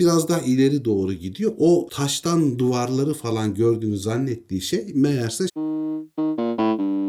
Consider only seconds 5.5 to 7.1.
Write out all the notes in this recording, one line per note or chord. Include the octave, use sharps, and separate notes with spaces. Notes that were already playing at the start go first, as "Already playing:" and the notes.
D#3
D#3
A#2
A2
G2